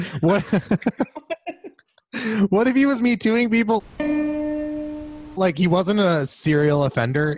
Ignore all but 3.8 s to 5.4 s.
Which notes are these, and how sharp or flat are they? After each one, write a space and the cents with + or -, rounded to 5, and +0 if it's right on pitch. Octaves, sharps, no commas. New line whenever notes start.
D4 +40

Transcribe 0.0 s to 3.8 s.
what? what if he was me tooing people?